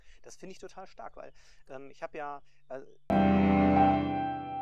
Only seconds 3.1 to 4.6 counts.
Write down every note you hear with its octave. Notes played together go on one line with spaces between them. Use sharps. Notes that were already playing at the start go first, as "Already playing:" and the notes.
Already playing: E2 C3 G3 D4 E5 F5 G5
E5 G5